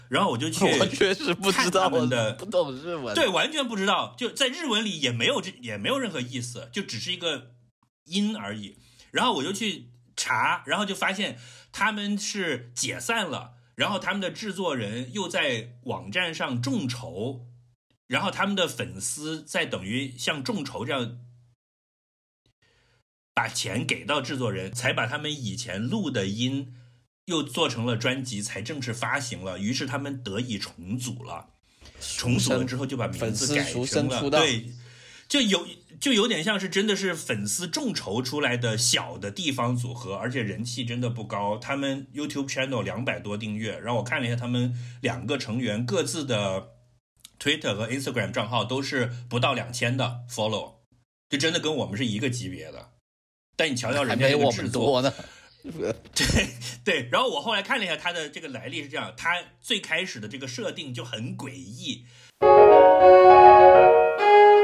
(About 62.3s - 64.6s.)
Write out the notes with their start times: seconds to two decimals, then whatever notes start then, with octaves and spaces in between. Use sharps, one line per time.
62.42 F#4 G#4 C#5
62.57 A#4 D#5
62.71 D#4 C#5 F#5
63.00 F#4 C#5 F#5
63.24 F#5
63.30 D#5 G#5
63.44 D#5 G#5
63.59 C#5 F#5
63.75 A#4 D#5
64.19 G#4